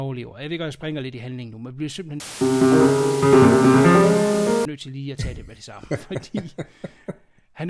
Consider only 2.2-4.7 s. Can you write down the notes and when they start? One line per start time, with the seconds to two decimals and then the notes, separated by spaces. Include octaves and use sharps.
2.41 C3
2.61 C3
2.72 D#3
2.81 C#3
3.22 C#3
3.33 C3
3.42 A#2
3.52 C3
3.64 C3
3.74 C#3
3.84 F3
3.94 G3
4.04 G#3
4.47 A#3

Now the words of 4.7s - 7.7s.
nødt til lige at tage det med det samme. fordi han